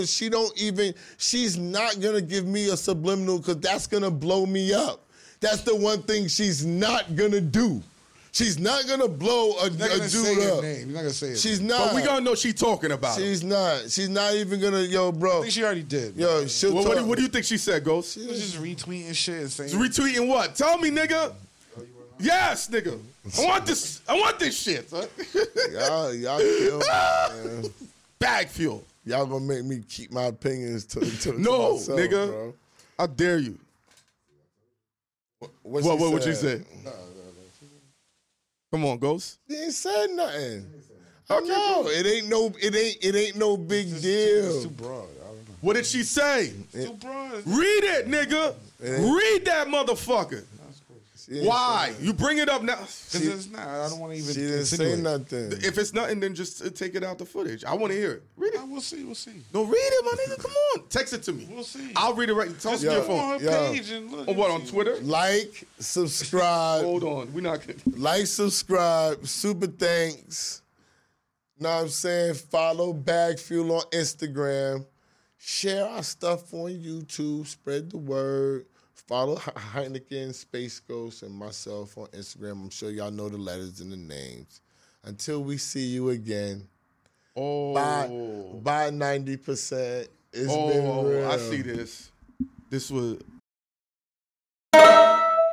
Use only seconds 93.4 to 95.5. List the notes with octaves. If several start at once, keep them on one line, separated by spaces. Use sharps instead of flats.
D#4
D#5
E5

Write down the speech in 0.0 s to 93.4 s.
She don't even. She's not gonna give me a subliminal because that's gonna blow me up. That's the one thing she's not gonna do. She's not gonna blow a, not a gonna say dude her up. name. He's not gonna say it. She's name. not. But we gonna know she talking about him. She's not. She's not even gonna. Yo, bro. I think she already did. Yo, she'll Well, what, do, what do you think she said, Ghost? She was just retweeting shit and saying. Retweeting what? Tell me, nigga. Yes, nigga. I want this. I want this shit. y'all, y'all kill me, man. Bag fuel. Y'all gonna make me keep my opinions to, to, to No, myself, nigga. Bro. I dare you. What, What? What would you say? Come on, Ghost. He ain't said nothing. I know it ain't no. It ain't. It ain't no big It's deal. too broad. I don't know. What did she say? Too broad. Read it, nigga. ain't- Read that motherfucker. Why? You bring it up now. Because it's not. I don't want to even. She didn't say nothing. If it's nothing, then just uh, take it out the footage. I want to hear it. Read Uh, it. We'll see. We'll see. No, read it, my nigga. Come on. Text it to me. We'll see. I'll read it right. Tell Just your phone. on her Yo. page and look. On what? On. Twitter? Like, subscribe, Hold on. We're not gonna. like, subscribe. Super thanks. Know what I'm saying? Follow Bag Fuel on Instagram. Share our stuff on YouTube. Spread the word. Follow Hynaken, Space Ghost, and myself on Instagram. I'm sure y'all know the letters and the names. Until we see you again, Oh. buy, buy 90%. It's been Oh, real. I see this. This was